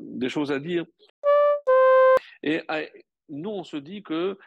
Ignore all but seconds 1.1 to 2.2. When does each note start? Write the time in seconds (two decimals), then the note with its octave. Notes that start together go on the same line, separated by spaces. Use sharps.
1.25 D5
1.68 C5